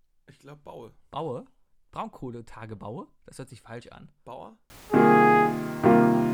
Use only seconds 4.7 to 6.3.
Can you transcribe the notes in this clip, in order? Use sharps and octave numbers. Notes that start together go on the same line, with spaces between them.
C3 D#3 G3 A#3 F4 G#4
C3 D#3 G3 A#3 F4